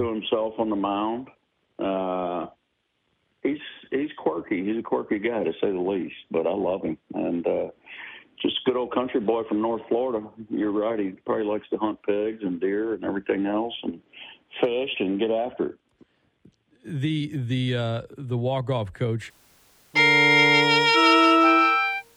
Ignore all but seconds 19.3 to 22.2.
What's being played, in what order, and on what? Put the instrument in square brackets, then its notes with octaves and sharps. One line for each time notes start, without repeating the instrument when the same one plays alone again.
[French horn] D3 [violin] A#4 [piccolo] C7
[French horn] E4 [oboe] E6 [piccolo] F7
[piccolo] G5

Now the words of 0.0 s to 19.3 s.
to himself on the mound. Uh, he's he's quirky. He's a quirky guy to say the least. But I love him, and uh, just good old country boy from North Florida. You're right. He probably likes to hunt pigs and deer and everything else, and fish and get after it the the uh, the walk off coach.